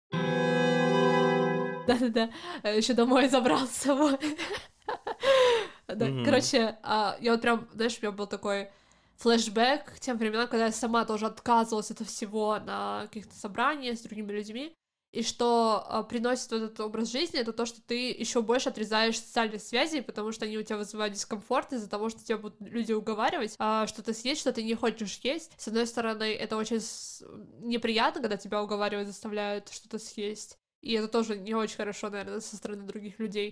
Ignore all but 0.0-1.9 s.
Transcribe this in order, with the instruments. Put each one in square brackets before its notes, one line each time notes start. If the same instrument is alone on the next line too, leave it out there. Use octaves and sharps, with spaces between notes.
[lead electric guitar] E3 F#3 [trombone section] B3 G4 [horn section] C5 G#5 B5